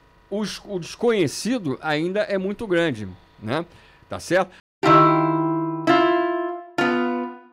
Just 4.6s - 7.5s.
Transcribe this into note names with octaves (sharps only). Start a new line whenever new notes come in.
D#3 E4 F4 G4
E4 F4
B3 F4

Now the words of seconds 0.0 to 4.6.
os, o desconhecido ainda é muito grande, né? Tá certo?